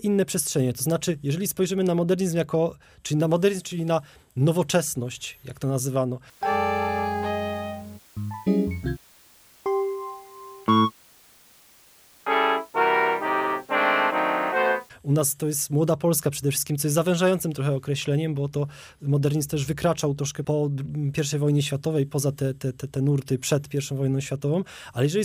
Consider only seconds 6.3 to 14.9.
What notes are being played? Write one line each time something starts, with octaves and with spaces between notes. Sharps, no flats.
F#2 G#3 G#4 A4 D5 G5
D#5
G#2
A5 B5
F#3 G3 C#4 E4 G#4 D#5
F2 C#7
C2 C3 D#3 F4 G6 G#6
G4 C6
A2 C#6
G3 C#4 E4 G#4 A4
C3 E3 G3 F#4 A#4
A2 C3 F#3 D#4 G4
D#3 G#3 A3 C4 D4
D#3 F#3 A3 C4 D4 D#4
A1 A3 B3 F#4 C5